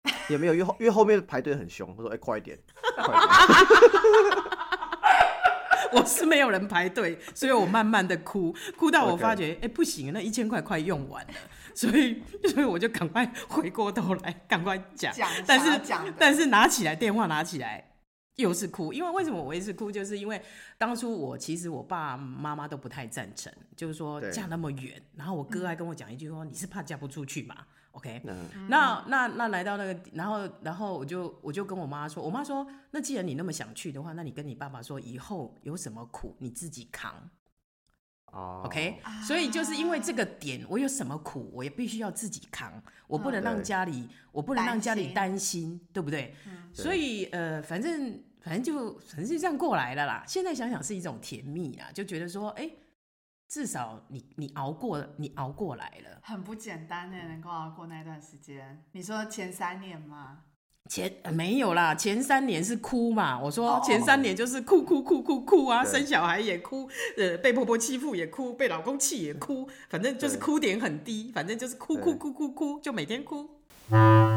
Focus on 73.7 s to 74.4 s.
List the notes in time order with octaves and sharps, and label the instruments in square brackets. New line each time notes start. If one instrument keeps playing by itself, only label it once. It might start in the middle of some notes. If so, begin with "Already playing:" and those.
[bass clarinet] A2